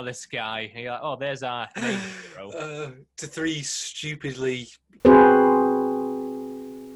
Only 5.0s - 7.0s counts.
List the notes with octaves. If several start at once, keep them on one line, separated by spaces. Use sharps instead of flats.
C4 F#4 G#4 B4 C5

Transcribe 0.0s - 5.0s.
of the sky, and you're like, "Oh, there's our hero." uh, to three stupidly